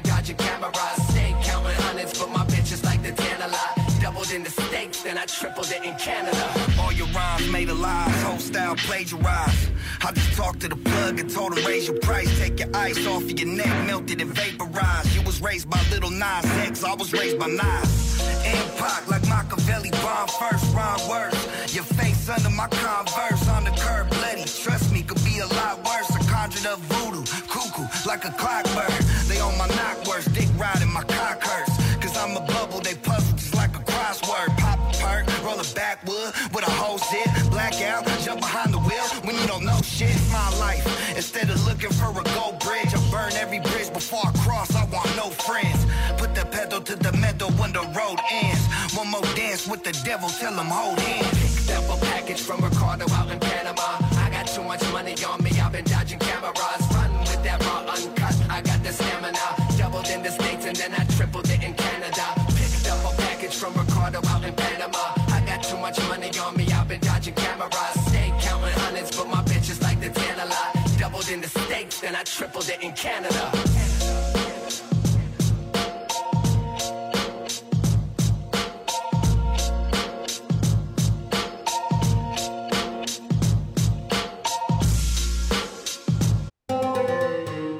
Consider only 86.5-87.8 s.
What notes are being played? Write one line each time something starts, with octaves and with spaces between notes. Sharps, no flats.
C4
C4
B3
F3
E3
D#3